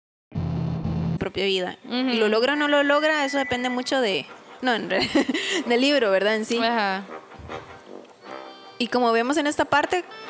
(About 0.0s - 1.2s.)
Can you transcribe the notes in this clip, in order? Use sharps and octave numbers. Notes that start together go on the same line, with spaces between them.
F2 C3 E3 A3
F2 C3 E3 A3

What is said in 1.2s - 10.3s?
propia vida. Y lo logra o no lo logra, eso depende mucho de... No, en del libro, ¿verdad? En sí. Ajá. Y como vemos en esta parte,